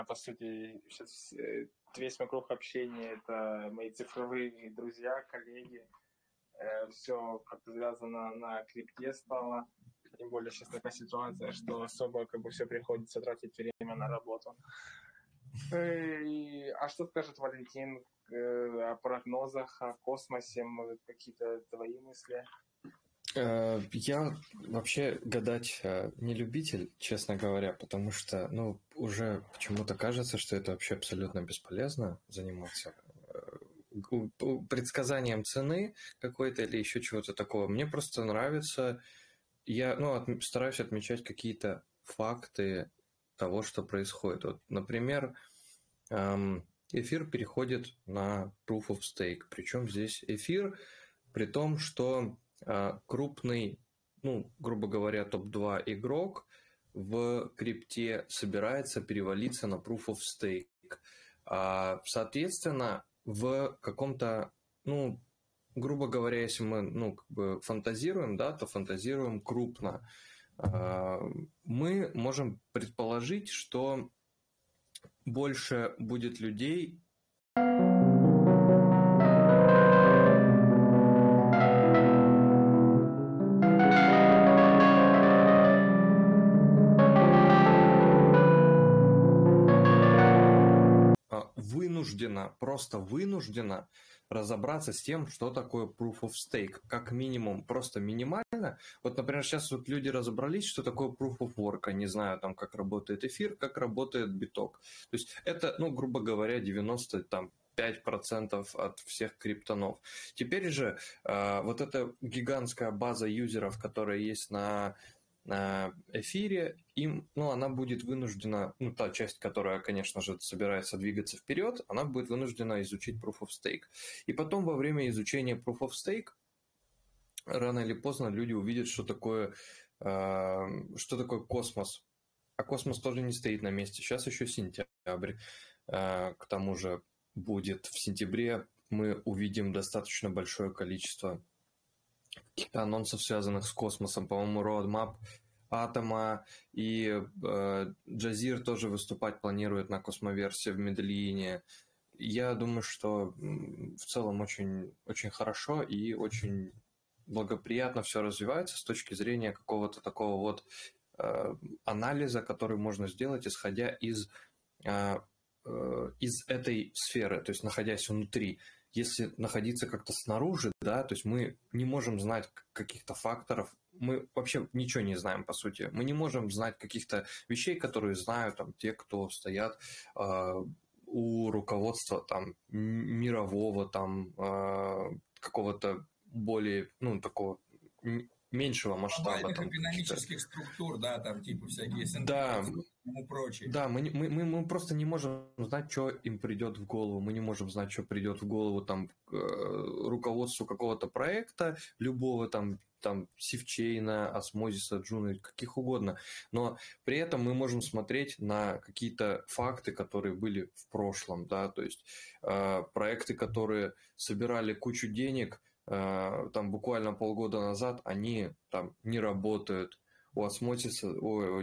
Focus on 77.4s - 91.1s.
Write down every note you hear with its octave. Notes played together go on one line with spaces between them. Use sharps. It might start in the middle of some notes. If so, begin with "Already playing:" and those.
B3 F5
F#3
C3
D#3
F#3
F#3
F#3
C3
E5
D#5
D#3
B4
F#3 C5
C5
B4
F#3
C5
C3 D5
C#5
G#3 D5
B2
B2
B2
B2
B3
F5
B3 E5
E4
E5
B2
B2
B3
E4
C#3
C#3
G3
E3 F5
F#5
C#3
F#5
F5
G3 D#5
C#3
C#5
C#3
C#5
D5
C#3
C#5
C#3 C5
E5
G3 D5
D#5
C#3 D#5
C#4 D5
F3
G#3
G#3
D3
G#3
C#4 C#5
G4
F3
G4
C#4
G4
F3 A4
F3
B4
D3
F3 B4
A#3
A#2
C#4
F3
F3
A#2 C#5
C#5
A#3
D5
A#3 F#5
F3
C#4
A#2